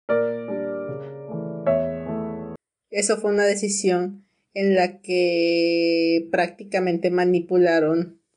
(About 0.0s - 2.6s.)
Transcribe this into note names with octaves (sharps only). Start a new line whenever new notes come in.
A#2 A#4 D5
G3 D4
C#3
E3 A3
E2 C#5 E5
E3 A3